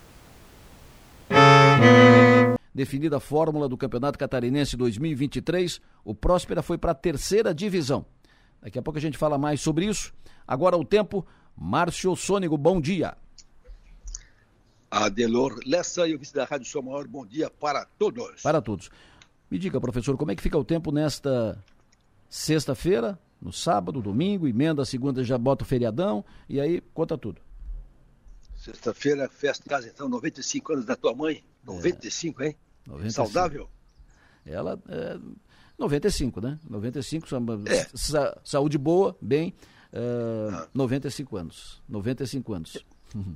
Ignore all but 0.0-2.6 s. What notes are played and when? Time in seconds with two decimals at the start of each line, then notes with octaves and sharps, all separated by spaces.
1.31 C#3 A4
1.79 A#2 B3